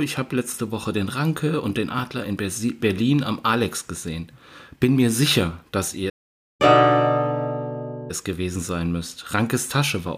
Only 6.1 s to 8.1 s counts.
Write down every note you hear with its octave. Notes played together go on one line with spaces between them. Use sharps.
B2 D3 D#4 D5